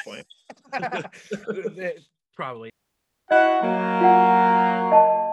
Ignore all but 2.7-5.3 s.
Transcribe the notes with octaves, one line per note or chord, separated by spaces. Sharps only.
E4 F#4 D#5 F#5
F#3 A#3
F4 F#5
D#5 A5